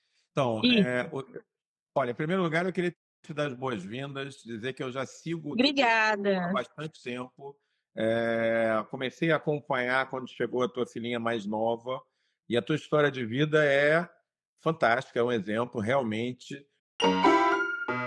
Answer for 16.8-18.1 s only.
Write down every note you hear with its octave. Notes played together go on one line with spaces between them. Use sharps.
F#2 A#4 F7
E4 F4 G4 B5 C#7
F6
B2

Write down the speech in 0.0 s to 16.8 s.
Então, é, olha, em primeiro lugar, eu queria te dar as boas-vindas, dizer que eu já sigo Obrigada. há bastante tempo. É, comecei a acompanhar quando chegou a tua filhinha mais nova. E a tua história de vida é fantástica, é um exemplo realmente.